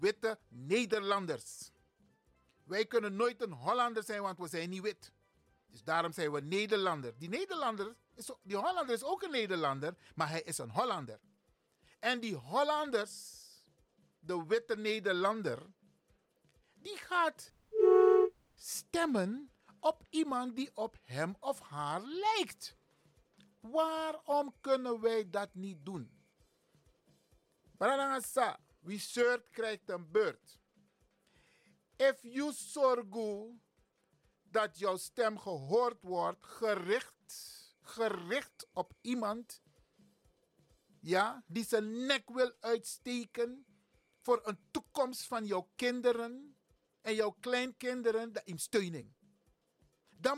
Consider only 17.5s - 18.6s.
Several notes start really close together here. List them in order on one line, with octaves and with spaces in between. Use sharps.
A4 G#4 F#4